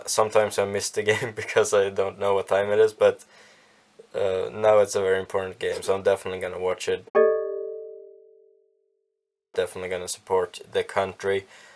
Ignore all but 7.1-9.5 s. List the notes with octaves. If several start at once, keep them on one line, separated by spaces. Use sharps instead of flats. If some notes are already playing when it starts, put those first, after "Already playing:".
G4 A4 D5 D#5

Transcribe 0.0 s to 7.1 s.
Sometimes I miss the game because I don't know what time it is, but uh, now it's a very important game, so I'm definitely gonna watch it.